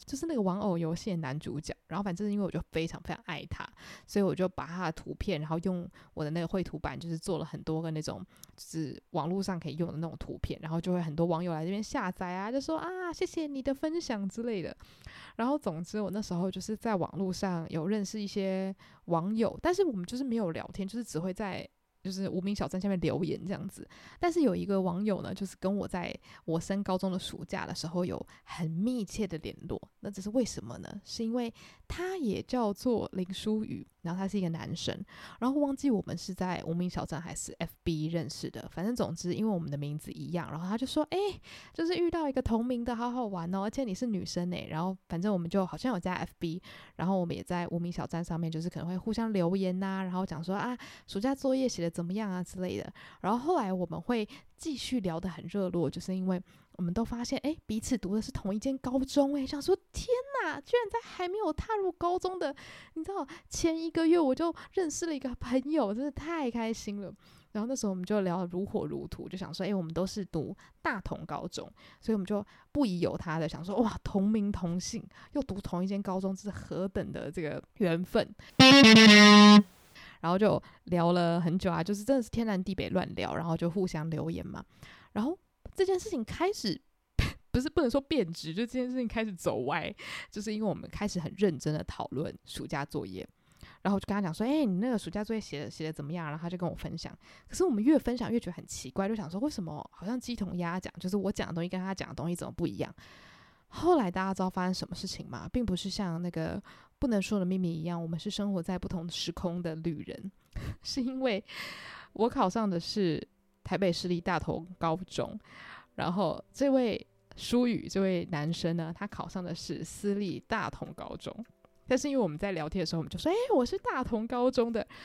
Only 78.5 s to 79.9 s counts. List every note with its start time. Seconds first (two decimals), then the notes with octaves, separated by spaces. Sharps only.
78.60 C4
78.72 C#4
78.84 A3
78.96 A3
79.07 G#3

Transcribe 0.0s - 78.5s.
就是那个玩偶游戏的男主角。然后反正是因为我就非常非常爱他，所以我就把他的图片，然后用我的那个绘图板，就是做了很多个那种就是网络上可以用的那种图片。然后就会很多网友来这边下载啊，就说啊谢谢你的分享之类的。然后总之我那时候就是在网络上有认识一些网友，但是我们就是没有聊天，就是只会在。就是无名小站下面留言这样子，但是有一个网友呢，就是跟我在我升高中的暑假的时候有很密切的联络。那这是为什么呢？是因为他也叫做林书宇。然后他是一个男生，然后忘记我们是在无名小站还是 FB 认识的，反正总之因为我们的名字一样，然后他就说，哎，就是遇到一个同名的，好好玩哦，而且你是女生诶。然后反正我们就好像有加 FB，然后我们也在无名小站上面，就是可能会互相留言呐、然后讲说啊，暑假作业写的怎么样啊之类的，然后后来我们会继续聊得很热络，就是因为。我们都发现，哎，彼此读的是同一间高中，哎，想说天哪，居然在还没有踏入高中的，你知道，前一个月我就认识了一个朋友，真的太开心了。然后那时候我们就聊得如火如荼，就想说，哎，我们都是读大同高中，所以我们就不疑有他的想说，哇，同名同姓，又读同一间高中，这是何等的这个缘分。